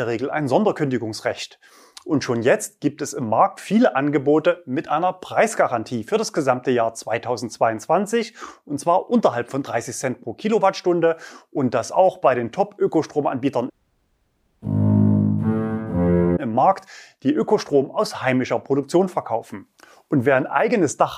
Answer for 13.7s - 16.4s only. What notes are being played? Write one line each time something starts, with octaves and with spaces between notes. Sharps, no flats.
G#1
A2
F2